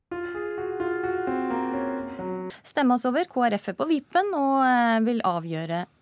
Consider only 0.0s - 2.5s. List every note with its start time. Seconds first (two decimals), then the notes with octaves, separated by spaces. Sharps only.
0.11 F4
0.34 G#4
0.58 F#4
0.80 F4
1.03 F#4
1.27 C4
1.50 A#3
1.73 C#4
2.19 F#3